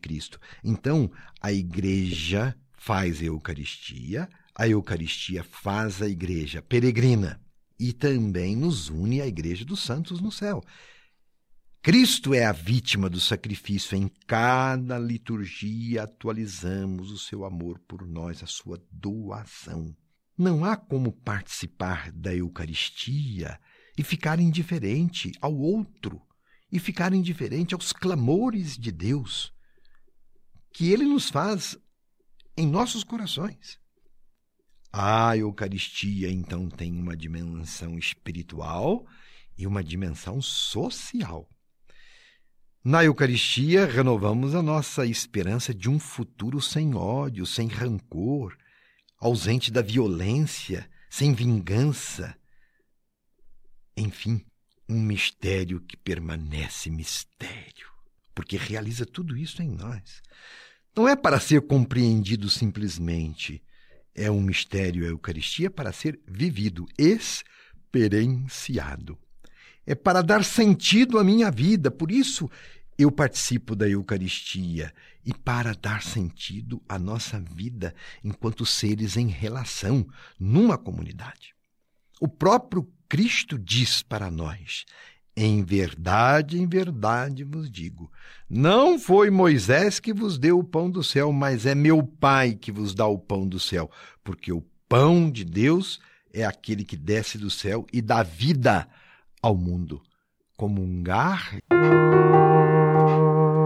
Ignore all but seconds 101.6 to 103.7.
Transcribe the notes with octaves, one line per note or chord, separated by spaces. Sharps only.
D#3 F4
F4
F#4
G4
G4